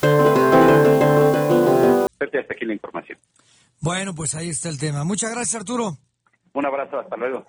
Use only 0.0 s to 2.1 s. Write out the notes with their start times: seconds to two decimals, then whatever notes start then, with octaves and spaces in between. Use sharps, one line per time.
0.03 D3 C5
0.19 C4
0.25 A3 B4
0.35 C3 C5
0.52 E3 A3 C4
0.61 B4
0.68 D3 C5
0.85 A3 C4
1.01 D3 C5
1.17 A3 C4
1.34 D3 B4
1.49 F3 B3
1.66 C3
1.82 G3 B3